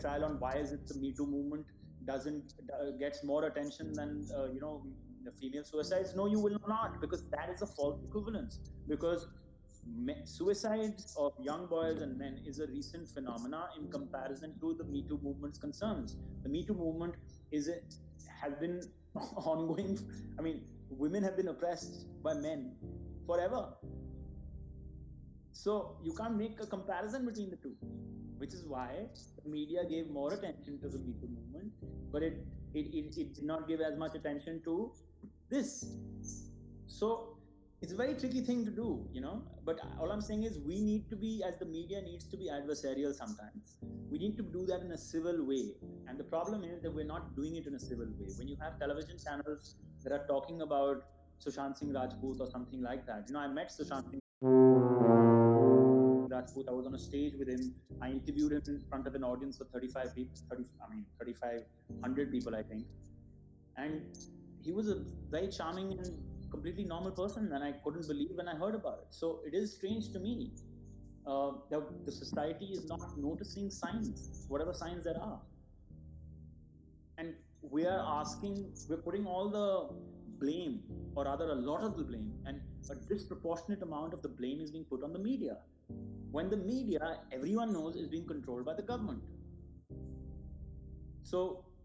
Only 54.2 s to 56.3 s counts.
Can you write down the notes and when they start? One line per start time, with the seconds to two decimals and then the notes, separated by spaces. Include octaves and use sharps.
54.42 C3
54.71 B2
55.00 A#2
55.56 C3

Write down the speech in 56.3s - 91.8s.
Rajput. I was on a stage with him. I interviewed him in front of an audience of 35 people, 30, I mean, 3,500 people, I think. And he was a very charming and completely normal person, and I couldn't believe when I heard about it. So it is strange to me uh, that the society is not noticing signs, whatever signs there are. And we are asking, we're putting all the blame, or rather a lot of the blame, and a disproportionate amount of the blame is being put on the media. When the media, everyone knows, is being controlled by the government. So,